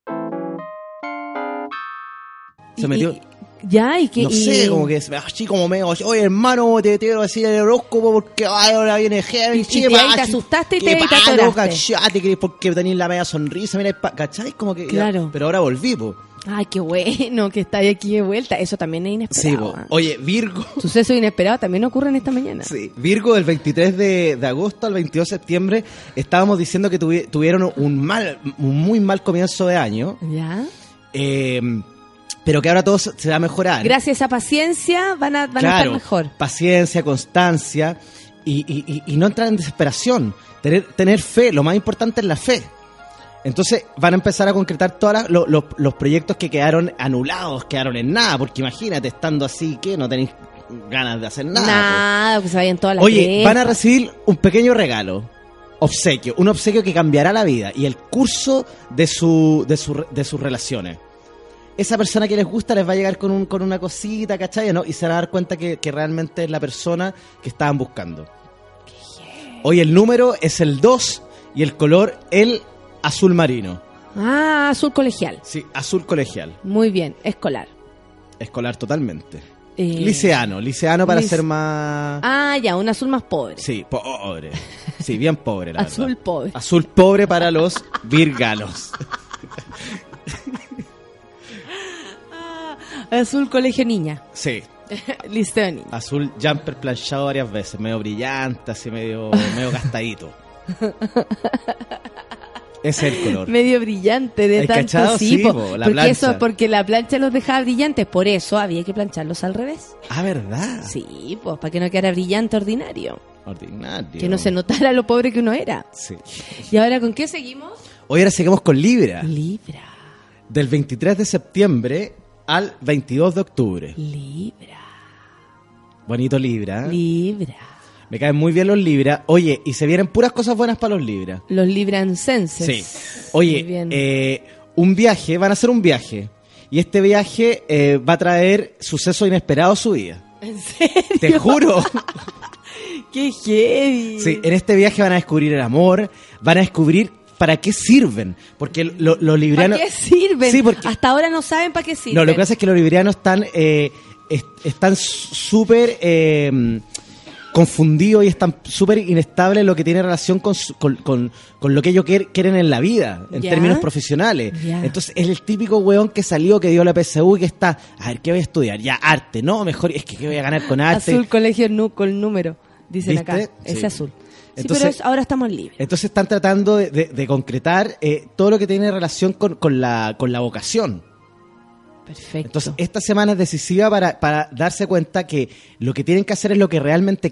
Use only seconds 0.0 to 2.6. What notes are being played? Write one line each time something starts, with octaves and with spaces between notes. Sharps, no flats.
E3 A3 C4 E4 A4 C5
E3 F#3 C#4
D#5 C6
D4 F5 C6 C#7
C4 D4 G#4 F5 G5 B5
C#6 D#6 E6 G6 A6